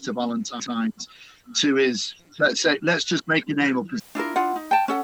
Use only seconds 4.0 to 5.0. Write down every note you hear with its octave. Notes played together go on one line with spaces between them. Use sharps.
D4 E4 F4 A#4
D4 E4 F4 F#5
D#4
G5 A5
C#4 A4 F#5